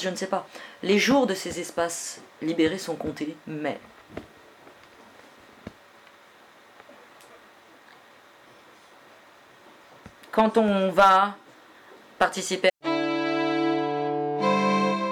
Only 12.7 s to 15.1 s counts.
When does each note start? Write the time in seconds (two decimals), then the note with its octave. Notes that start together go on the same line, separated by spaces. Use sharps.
12.83 D3 E4
14.37 G3 E4 C5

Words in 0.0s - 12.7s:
je ne sais pas. Les jours de ces espaces libérés sont comptés, mais quand on va participer